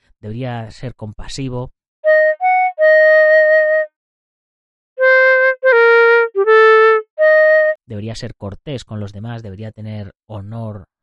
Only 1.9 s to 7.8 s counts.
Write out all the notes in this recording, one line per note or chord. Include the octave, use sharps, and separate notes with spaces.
D#5
F#5
D#5
C5
C5
A#4
G4
A4
D#5